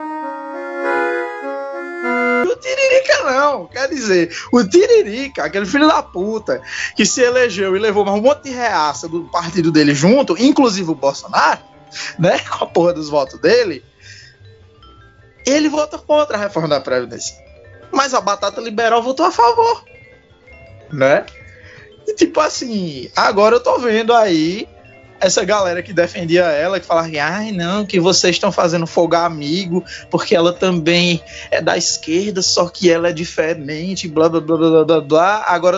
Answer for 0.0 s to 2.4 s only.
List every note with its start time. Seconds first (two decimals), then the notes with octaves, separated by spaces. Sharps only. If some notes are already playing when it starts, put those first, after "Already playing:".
Already playing: D#4
0.22 C#4
0.53 F4
0.83 G#4 B4
1.13 G#4
1.43 C#4
1.73 F4
2.03 B3 F5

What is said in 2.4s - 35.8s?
o Tiririca não, quer dizer, o Tiririca, aquele filho da puta, que se elegeu e levou mais um monte de reaça do partido dele junto, inclusive o Bolsonaro, né, com a porra dos votos dele, ele votou contra a reforma da Previdência. Mas a batata liberal votou a favor, né? E tipo assim, agora eu tô vendo aí essa galera que defendia ela, que falava que, ai não, que vocês estão fazendo fogo amigo, porque ela também é da esquerda, só que ela é diferente, blá blá blá blá blá blá. Agora